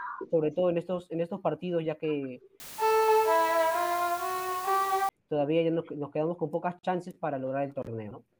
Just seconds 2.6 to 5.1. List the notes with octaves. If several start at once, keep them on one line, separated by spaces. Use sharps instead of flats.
A4
E4
F4
F#4
G4